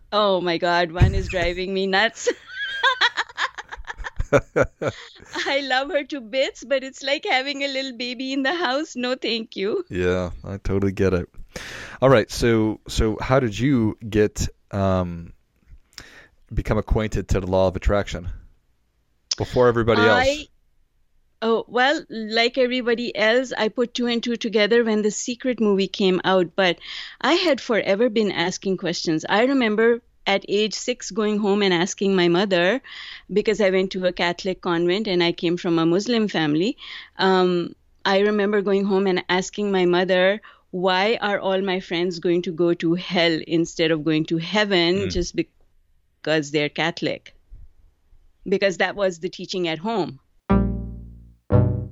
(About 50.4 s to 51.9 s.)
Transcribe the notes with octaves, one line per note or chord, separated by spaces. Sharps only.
A#1 G3
B1 G2 B2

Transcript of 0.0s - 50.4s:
oh my god one is driving me nuts I love her to bits, but it's like having a little baby in the house. No, thank you. Yeah, I totally get it. All right, so so how did you get um, become acquainted to the law of attraction before everybody else? Oh well, like everybody else, I put two and two together when the Secret movie came out. But I had forever been asking questions. I remember at age six going home and asking my mother because I went to a Catholic convent and I came from a Muslim family. Um, I remember going home and asking my mother, why are all my friends going to go to hell instead of going to heaven mm. just because they're Catholic? Because that was the teaching at home.